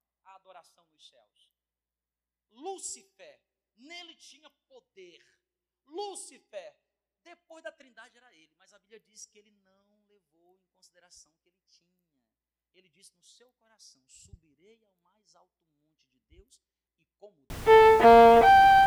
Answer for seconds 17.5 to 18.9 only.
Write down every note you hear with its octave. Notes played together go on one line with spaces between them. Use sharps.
A4
A#3
G5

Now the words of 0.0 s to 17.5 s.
a adoração nos céus. Lúcifer, nele tinha poder. Lúcifer, depois da trindade era ele, mas a Bíblia diz que ele não consideração que ele tinha. Ele disse no seu coração: Subirei ao mais alto monte de Deus, e como